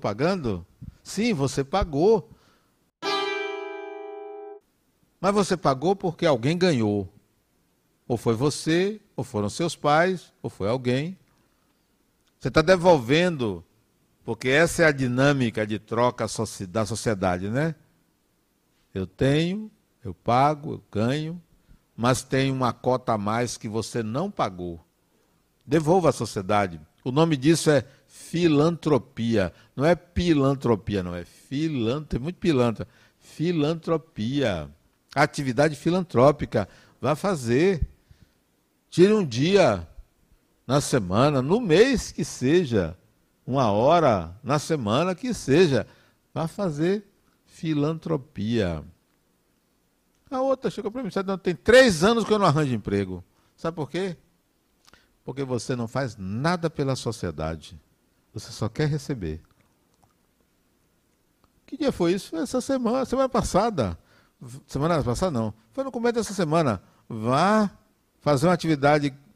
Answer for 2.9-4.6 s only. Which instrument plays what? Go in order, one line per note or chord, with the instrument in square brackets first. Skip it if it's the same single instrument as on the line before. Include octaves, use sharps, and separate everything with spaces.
[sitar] E4 G4 G#4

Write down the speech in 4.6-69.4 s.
Mas você pagou porque alguém ganhou. Ou foi você, ou foram seus pais, ou foi alguém. Você está devolvendo, porque essa é a dinâmica de troca da sociedade, né? Eu tenho, eu pago, eu ganho, mas tem uma cota a mais que você não pagou. Devolva à sociedade. O nome disso é filantropia. Não é pilantropia, não. É filantropia. Muito pilantra. Filantropia atividade filantrópica. Vá fazer. Tire um dia. na semana, no mês que seja, uma hora na semana que seja, vá fazer filantropia. A outra chegou para mim e tem três anos que eu não arranjo emprego. Sabe por quê? Porque você não faz nada pela sociedade. Você só quer receber. Que dia foi isso? Essa semana, semana passada. Semana passada não. Foi no começo dessa semana. Vá fazer uma atividade